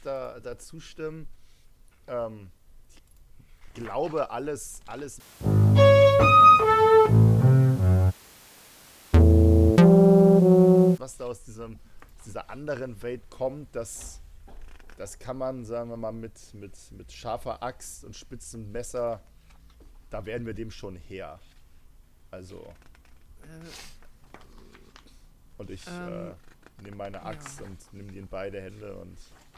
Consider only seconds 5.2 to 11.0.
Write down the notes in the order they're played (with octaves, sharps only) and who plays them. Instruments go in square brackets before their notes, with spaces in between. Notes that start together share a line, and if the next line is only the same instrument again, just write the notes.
[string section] G#1
C#5
D#6
A4
A1
C3
F#2
[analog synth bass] E2 [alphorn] A2
[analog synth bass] F3 [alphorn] G3
[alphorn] F#3